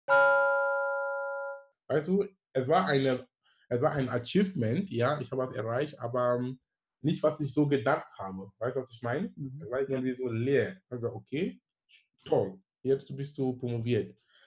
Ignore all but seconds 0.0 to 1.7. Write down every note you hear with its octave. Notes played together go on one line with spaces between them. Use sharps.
C#5 G#5 B5 F6